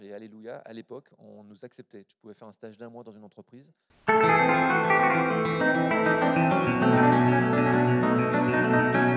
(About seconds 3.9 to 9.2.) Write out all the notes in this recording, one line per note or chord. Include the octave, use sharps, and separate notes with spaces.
A3 A4
A4
E3
G#4
C4
F4
E3
A3 F#4
E3
G4
C4 F#4
F4
E3
A3
E3
C4 D#4
E3
A3 E4
E3 D#4
C4 D4
E3
F#3 C#4
B2
A3 C4
B2 D#4
D4
F#3 C#4
B2 C#4
A3
D4
B2
C#4
F#3 D4
B2
A3 D#4
B2
F#3 D4
B2 D#4
A3
D#4
B2
F#3 C#4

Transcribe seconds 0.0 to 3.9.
Et Alléluia, à l'époque, on nous acceptait. Tu pouvais faire un stage d'un mois dans une entreprise,